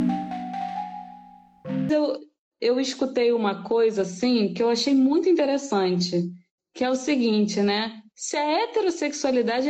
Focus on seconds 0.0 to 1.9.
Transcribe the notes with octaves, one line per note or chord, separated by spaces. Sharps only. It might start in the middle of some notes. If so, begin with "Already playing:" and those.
Already playing: F#3 B3 D4
G5
F#5
G5
F#5
G5
G#5
D#3 G3 C4